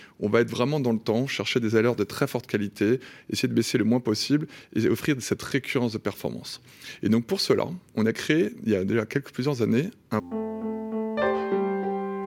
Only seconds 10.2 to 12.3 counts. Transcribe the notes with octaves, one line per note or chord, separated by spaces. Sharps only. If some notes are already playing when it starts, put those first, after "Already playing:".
Already playing: F2
A3
A3
A3
D5
G4 C5
G3
G4